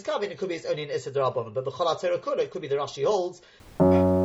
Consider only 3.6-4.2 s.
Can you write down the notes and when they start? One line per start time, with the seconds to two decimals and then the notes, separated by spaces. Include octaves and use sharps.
3.80 F#2